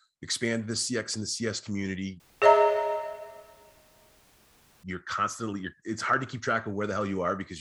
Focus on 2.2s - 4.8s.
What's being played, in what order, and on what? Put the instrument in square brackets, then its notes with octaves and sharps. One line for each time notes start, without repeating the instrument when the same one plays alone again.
[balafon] G#4 C#5 D#5 E5 A#5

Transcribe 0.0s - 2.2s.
expand the CX and the CS community.